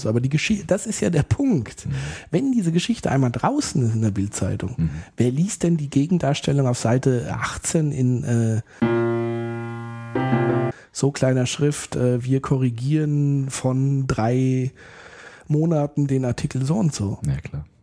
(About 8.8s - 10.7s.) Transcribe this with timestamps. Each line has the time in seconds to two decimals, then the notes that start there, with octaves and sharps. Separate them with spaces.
8.82 A#2
10.15 C3
10.32 A#2
10.49 C3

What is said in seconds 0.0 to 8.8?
Aber die Geschichte, das ist ja der Punkt. Wenn diese Geschichte einmal draußen ist in der Bildzeitung, wer liest denn die Gegendarstellung auf Seite 18 in äh,